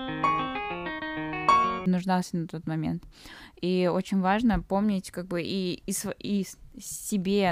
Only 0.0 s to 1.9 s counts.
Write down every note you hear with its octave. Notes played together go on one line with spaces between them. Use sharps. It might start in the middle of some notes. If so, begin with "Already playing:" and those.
Already playing: C4
D#3
G#4 C#6
C4
G#4
F3
D#4
D#4
D#3
F#4
A#3 C#6
F#3